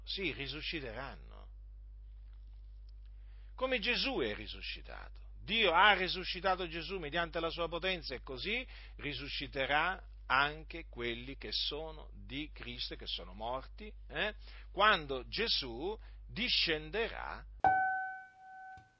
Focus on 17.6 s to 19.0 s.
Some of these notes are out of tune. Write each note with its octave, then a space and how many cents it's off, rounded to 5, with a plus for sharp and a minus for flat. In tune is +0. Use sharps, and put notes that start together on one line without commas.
F#5 +35